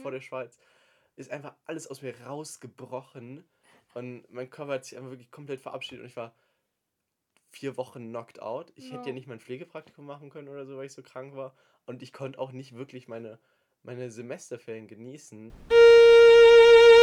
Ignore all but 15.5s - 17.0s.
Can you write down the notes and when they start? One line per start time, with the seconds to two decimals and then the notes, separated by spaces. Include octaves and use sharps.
15.73 A#4